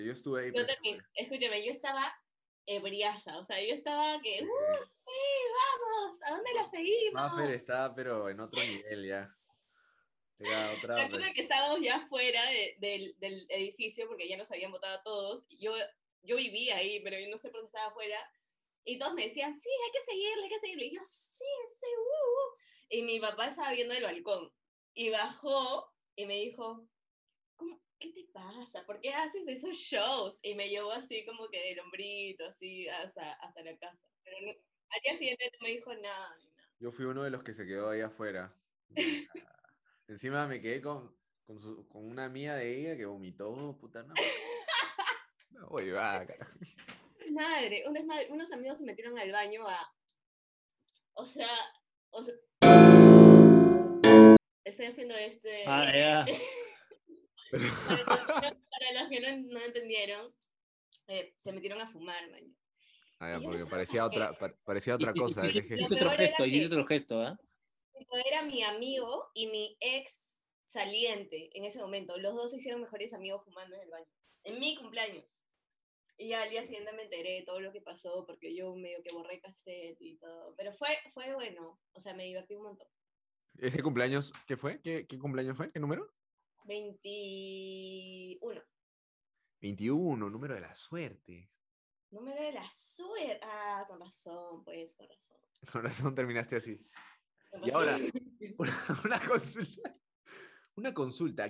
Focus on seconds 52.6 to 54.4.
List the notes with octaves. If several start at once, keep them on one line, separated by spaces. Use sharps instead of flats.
A1 F#3 A3 F4
A2 C#3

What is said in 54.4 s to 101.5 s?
estoy haciendo este. Ah, ya. para, los que no, para los que no, no entendieron, eh, se metieron a fumar, man. Ah, ya, Y porque parecía otra, pa- parecía otra cosa. ese Hiciste gesto. Lo otro gesto, hiciste otro gesto, ¿ah? Era mi amigo y mi ex saliente en ese momento. Los dos se hicieron mejores amigos fumando en el baño. En mi cumpleaños. Y al día siguiente me enteré de todo lo que pasó porque yo medio que borré cassette y todo. Pero fue, fue bueno. O sea, me divertí un montón. ¿Ese cumpleaños qué fue? ¿Qué, qué cumpleaños fue? ¿Qué número? 21. 21, número de la suerte. Número de la suerte. Ah, con razón, pues, con razón. Con razón terminaste así. Y ahora-. Una, una consulta. Una consulta.